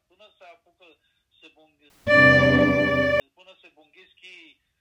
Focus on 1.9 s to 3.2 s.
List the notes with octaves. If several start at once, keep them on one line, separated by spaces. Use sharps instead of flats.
E2 C3 G3 B3 D4 D5
D5